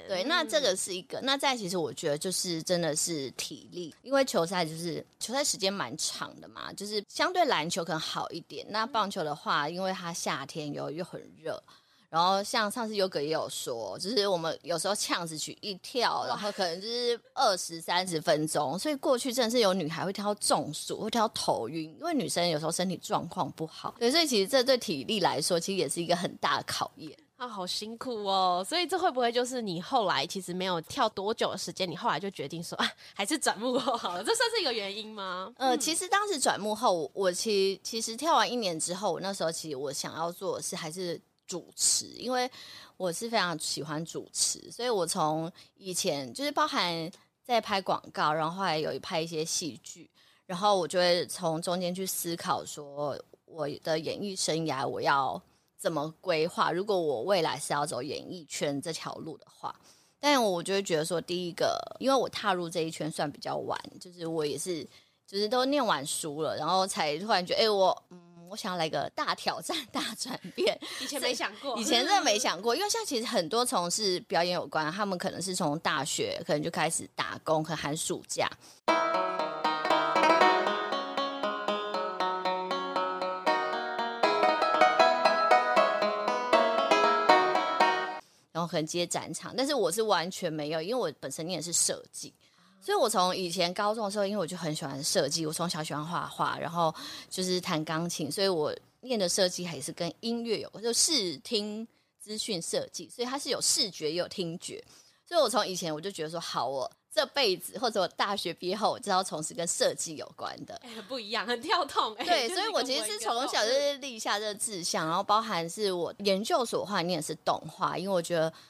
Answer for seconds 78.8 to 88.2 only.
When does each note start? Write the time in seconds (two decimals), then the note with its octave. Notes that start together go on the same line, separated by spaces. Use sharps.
78.88 D#3 E4
79.14 F#3
79.39 D#3
79.64 D#3 D#4
79.85 F#4
79.90 D#3 E4
80.16 F#3 E4
80.23 D#4
80.29 E4
80.41 G#3 D#4 F#4
80.67 G#3
80.92 C#4
81.17 C#4
81.43 G#3
81.68 G#3
81.94 F#3
82.20 F#3
82.45 F#3
82.71 C#4
82.96 F#3
83.22 F#3
83.47 D#3 D#4 F#4
83.73 A#3
83.99 A#3
84.23 D#3 E4 G#4
84.43 D#5 F#5
84.49 D#4
84.62 E5 G#5
84.74 D#3
84.81 D#5 F#5
84.99 B3 E5 G#5
85.25 G#3 E5 G#5
85.51 B3 D#5 F#5
85.76 G#3 C#5 E5
86.02 G#3
86.28 B3
86.53 A#3 C#5 E5
86.78 C#4
86.91 E4 G#4
87.04 A#3
87.29 D#3 D#4 F#4
87.55 C#4 E4
87.80 D#3 D#4 F#4